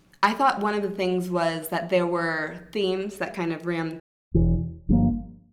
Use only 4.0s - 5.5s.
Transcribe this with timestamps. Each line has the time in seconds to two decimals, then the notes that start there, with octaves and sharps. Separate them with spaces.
4.34 E1 E2 E3
4.89 G1 G2 F3 A#3